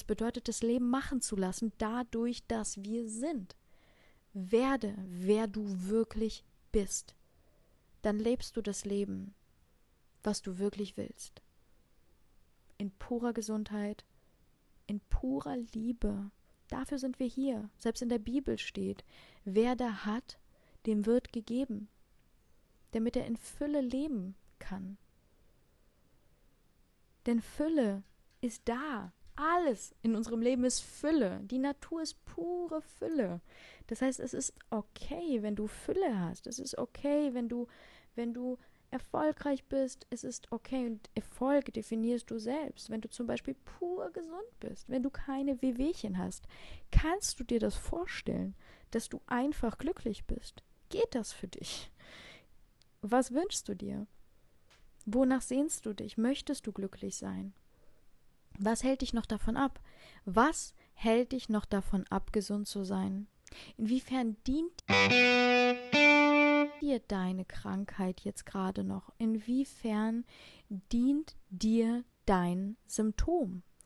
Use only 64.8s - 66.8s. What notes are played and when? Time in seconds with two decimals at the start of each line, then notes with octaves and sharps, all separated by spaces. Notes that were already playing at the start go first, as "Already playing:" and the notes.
64.90 G2 B4
65.11 B3
65.94 D4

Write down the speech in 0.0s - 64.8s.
bedeutet, das Leben machen zu lassen, dadurch, dass wir sind. Werde, wer du wirklich bist. Dann lebst du das Leben, was du wirklich willst. In purer Gesundheit, in purer Liebe. Dafür sind wir hier. Selbst in der Bibel steht, wer da hat, dem wird gegeben, damit er in Fülle leben kann. Denn Fülle ist da. Alles in unserem Leben ist Fülle. Die Natur ist pure Fülle. Das heißt, es ist okay, wenn du Fülle hast. Es ist okay, wenn du, wenn du erfolgreich bist. Es ist okay. Und Erfolg definierst du selbst. Wenn du zum Beispiel pur gesund bist, wenn du keine Wehwehchen hast, kannst du dir das vorstellen, dass du einfach glücklich bist. Geht das für dich? Was wünschst du dir? Wonach sehnst du dich? Möchtest du glücklich sein? Was hält dich noch davon ab? Was hält dich noch davon ab, gesund zu sein? Inwiefern dient